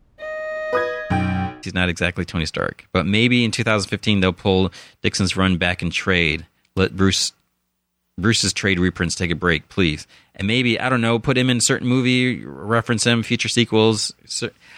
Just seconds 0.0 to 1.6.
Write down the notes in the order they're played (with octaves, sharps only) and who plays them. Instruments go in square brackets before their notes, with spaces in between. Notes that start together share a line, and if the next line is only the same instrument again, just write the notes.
[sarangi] D#5
[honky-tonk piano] B4 D#6 G#6
[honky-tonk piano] B1 G5 [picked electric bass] F#2